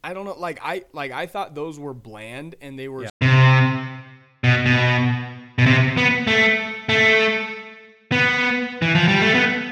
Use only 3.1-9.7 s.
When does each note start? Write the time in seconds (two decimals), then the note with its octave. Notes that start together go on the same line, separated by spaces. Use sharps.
3.22 C3
4.44 B2
4.66 B2
5.58 B2
5.66 C3
5.97 B3
6.27 A3
6.89 A3
8.12 B3
8.82 E3
8.95 F3
9.08 G3
9.21 A3
9.35 B3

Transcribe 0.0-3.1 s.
I don't know. Like I like I thought those were bland, and they were Yeah.